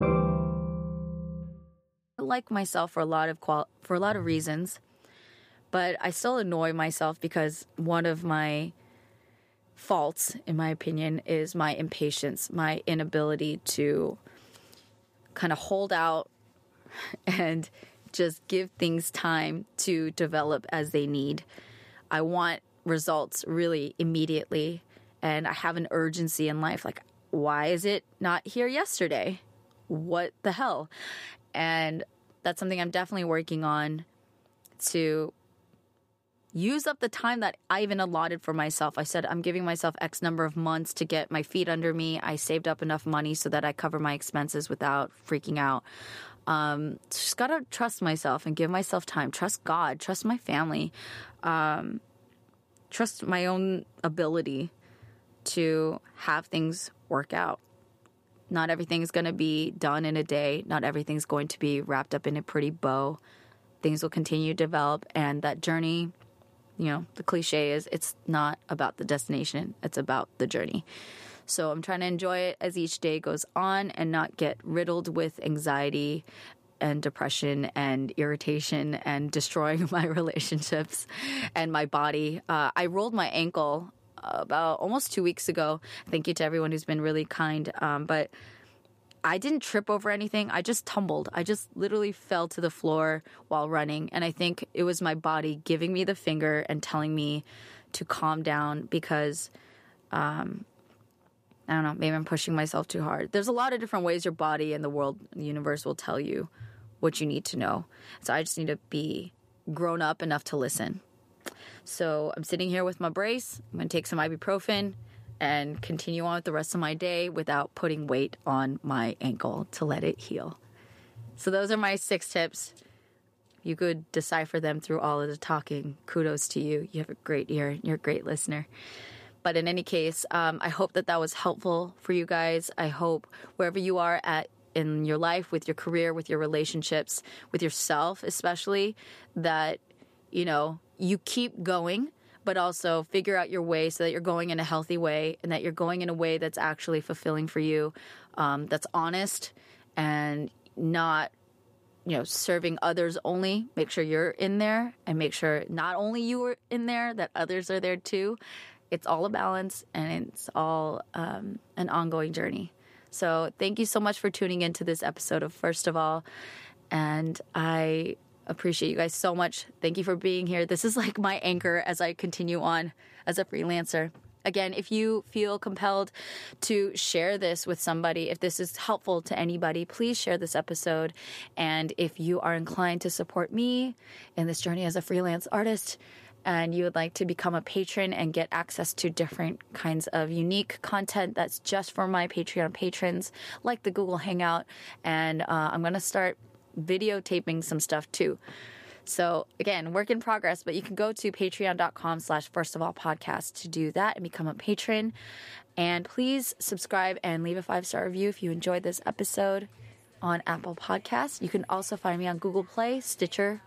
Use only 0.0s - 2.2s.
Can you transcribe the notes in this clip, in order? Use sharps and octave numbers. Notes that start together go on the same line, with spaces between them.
D2 E3 G3 C5 D6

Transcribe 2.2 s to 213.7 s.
like myself for a lot of qual for a lot of reasons. But I still annoy myself because one of my faults, in my opinion, is my impatience, my inability to kind of hold out and just give things time to develop as they need. I want results really immediately and I have an urgency in life. Like why is it not here yesterday? What the hell? And that's something I'm definitely working on to use up the time that I even allotted for myself. I said, I'm giving myself X number of months to get my feet under me. I saved up enough money so that I cover my expenses without freaking out. Um, just gotta trust myself and give myself time. Trust God, trust my family, um, trust my own ability to have things work out. Not everything is going to be done in a day. Not everything's going to be wrapped up in a pretty bow. Things will continue to develop, and that journey you know, the cliche is it's not about the destination, it's about the journey. So I'm trying to enjoy it as each day goes on and not get riddled with anxiety and depression and irritation and destroying my relationships and my body. Uh, I rolled my ankle about almost two weeks ago. Thank you to everyone who's been really kind. Um, but I didn't trip over anything. I just tumbled. I just literally fell to the floor while running. And I think it was my body giving me the finger and telling me to calm down because, um, I don't know, maybe I'm pushing myself too hard. There's a lot of different ways your body and the world, the universe will tell you what you need to know. So I just need to be grown up enough to listen. So I'm sitting here with my brace. I'm going to take some ibuprofen and continue on with the rest of my day without putting weight on my ankle to let it heal. So, those are my six tips. You could decipher them through all of the talking. Kudos to you. You have a great ear. You're a great listener. But in any case, um, I hope that that was helpful for you guys. I hope wherever you are at in your life, with your career, with your relationships, with yourself, especially, that, you know, you keep going but also figure out your way so that you're going in a healthy way and that you're going in a way that's actually fulfilling for you, um, that's honest and not you know serving others only. Make sure you're in there and make sure not only you are in there that others are there too. It's all a balance and it's all um, an ongoing journey. So thank you so much for tuning into this episode of first of all. And i appreciate you guys so much. Thank you for being here. This is like my anchor as I continue on as a freelancer. Again, if you feel compelled to share this with somebody, if this is helpful to anybody, please share this episode. And if you are inclined to support me in this journey as a freelance artist, and you would like to become a patron and get access to different kinds of unique content that's just for my Patreon patrons, like the Google Hangout. And uh, I'm going to start videotaping some stuff too. So again, work in progress, but you can go to patreon.com slash first of all podcast to do that and become a patron. And please subscribe and leave a five star review if you enjoyed this episode on Apple Podcasts. You can also find me on Google Play, Stitcher,